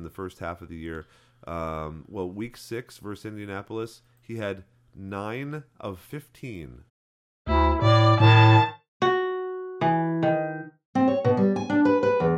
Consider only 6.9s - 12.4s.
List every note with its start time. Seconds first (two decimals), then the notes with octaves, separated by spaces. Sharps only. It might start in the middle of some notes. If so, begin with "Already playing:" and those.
7.47 D2 E4
7.82 A2 D5
8.20 A2 D#3 A5
9.02 F#4
9.81 E3
10.23 D#3
10.95 C4
11.08 C#5
11.24 B2
11.37 G3
11.56 G#5
11.70 D4
11.85 B4
12.03 B4
12.20 E2